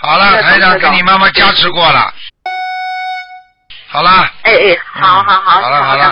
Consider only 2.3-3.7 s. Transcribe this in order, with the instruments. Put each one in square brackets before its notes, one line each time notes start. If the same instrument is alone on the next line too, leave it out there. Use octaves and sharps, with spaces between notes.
[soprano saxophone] F#5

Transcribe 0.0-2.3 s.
好了，台长给你妈妈加持过了。